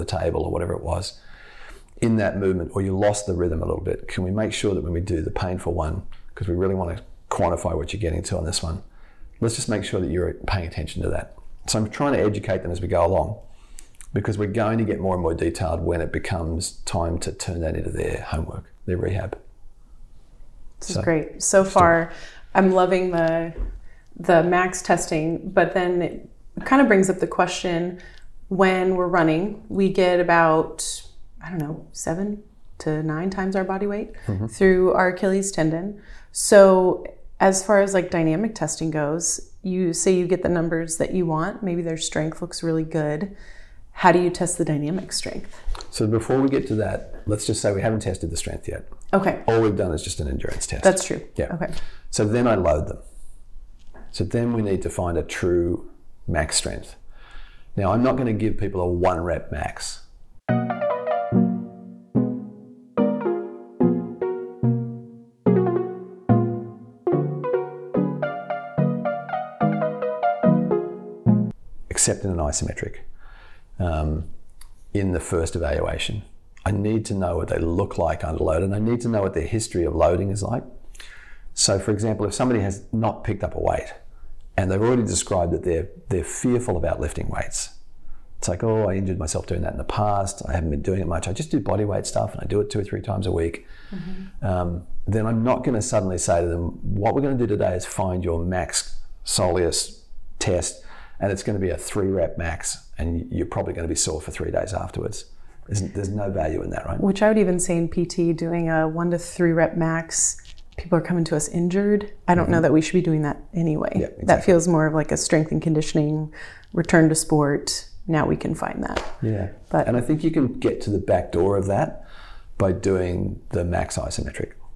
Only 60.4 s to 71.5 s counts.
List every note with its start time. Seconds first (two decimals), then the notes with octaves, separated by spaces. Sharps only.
60.49 B2 F#3 A#3 D#5 F#5
60.70 D5 F5
60.81 D5
60.90 B4 D#5
61.07 D#5
61.11 D5 F5
61.32 A#2 F#3 A#3
62.15 B2 G#3 B3
62.97 D#3 G#3 B3 A#4 D5
63.21 A#4
63.25 F4 G#4
63.80 A#2 F3 B3 F4 G#4
64.22 F#4 A#4
64.63 B2 A#3
65.46 B2 F#3 A#3 G#4
65.56 F#4
65.66 F4
65.76 F#4
66.29 A#2 G#3 B3 F4
67.07 F4
67.12 D3 F3 B3 F#4
67.44 B4
67.53 F#4 A#4
67.94 D3 F#3 B3 G#4 B4
68.22 D5 F5
68.50 D5 F5
68.78 D3 F#3 A#3 B4 D#5
69.05 D5 F5
69.29 F5
69.33 D#5 F#5
69.61 D#3 G#3 B3 D5 F5
69.72 F5
69.81 B4 D#5
70.02 B4 D#5
70.23 D5 F5
70.43 D#3 F#3 A#3 B4 D#5
70.71 F4 G#4
71.26 A#2 F3 G#3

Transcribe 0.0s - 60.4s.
table or whatever it was in that movement, or you lost the rhythm a little bit. Can we make sure that when we do the painful one, because we really want to quantify what you're getting to on this one, let's just make sure that you're paying attention to that. So I'm trying to educate them as we go along because we're going to get more and more detailed when it becomes time to turn that into their homework, their rehab. This so, is great. So far, I'm loving the the max testing, but then it kind of brings up the question when we're running, we get about I don't know, seven to nine times our body weight mm-hmm. through our Achilles tendon. So as far as like dynamic testing goes, you say you get the numbers that you want, maybe their strength looks really good. How do you test the dynamic strength? So before we get to that, let's just say we haven't tested the strength yet. Okay. All we've done is just an endurance test. That's true. Yeah. Okay. So then I load them. So then we need to find a true max strength. Now I'm not going to give people a one rep max,